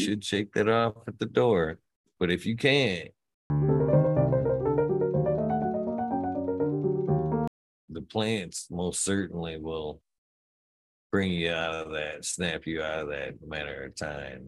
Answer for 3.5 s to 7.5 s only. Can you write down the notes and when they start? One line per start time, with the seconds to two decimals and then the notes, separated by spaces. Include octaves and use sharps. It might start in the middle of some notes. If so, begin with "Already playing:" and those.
Already playing: D2
3.62 G4
3.68 C3 A4
3.80 A#4
3.88 D5
3.93 D#3 C5
4.04 C5
4.16 C2 D5
4.32 C5
4.41 C2 A#4
4.49 C5
4.60 G4
4.65 D3 A4
4.78 A#4
4.89 F#3 G4
5.01 A#4
5.14 D#2 C5
5.26 D5
5.38 A3 D#5
5.50 F#5
5.62 F#3 F#5
5.74 D#5
5.87 A#3 D#5
5.98 F#5
6.11 F#2 G5
6.24 F#5
6.35 F#2 D5
6.48 A#4
6.60 D3 A#4
6.72 G4
6.83 F#3 G4
6.95 G4
7.07 D#2 G4
7.32 A#3 A4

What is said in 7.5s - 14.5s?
the plants most certainly will bring you out of that, snap you out of that matter of time.